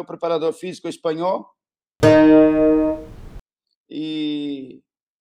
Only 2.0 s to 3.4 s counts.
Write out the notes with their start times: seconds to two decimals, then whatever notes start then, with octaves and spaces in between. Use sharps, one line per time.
2.03 D#3